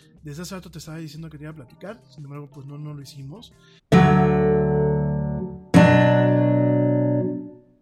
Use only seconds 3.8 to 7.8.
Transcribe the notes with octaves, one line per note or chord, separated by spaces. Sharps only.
D2 D3 F#3 E5
B2 F#3 D4